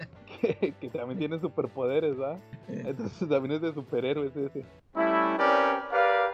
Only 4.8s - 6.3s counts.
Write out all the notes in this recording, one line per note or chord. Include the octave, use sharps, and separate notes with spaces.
G3 A3 C#4 E4
C4 C#4 G4 A#4 B4 D5
G4 A#4 B4 D5 F5